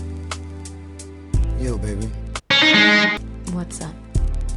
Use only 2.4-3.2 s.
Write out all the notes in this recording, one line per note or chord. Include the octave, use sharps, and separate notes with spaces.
C#4
D#4
G#3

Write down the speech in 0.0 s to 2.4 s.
Yo, baby,